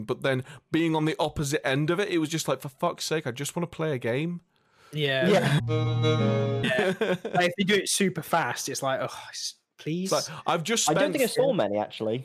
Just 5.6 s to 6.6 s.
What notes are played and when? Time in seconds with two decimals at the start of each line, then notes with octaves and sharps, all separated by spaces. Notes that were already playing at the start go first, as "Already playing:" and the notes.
Already playing: A#2
5.69 D#3
5.85 A#2 D#3
6.02 D#3
6.19 C#3 G#3